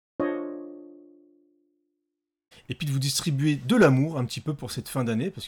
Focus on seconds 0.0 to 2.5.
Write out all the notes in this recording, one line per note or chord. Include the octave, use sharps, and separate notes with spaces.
D4 F4 C5 C#5 D#5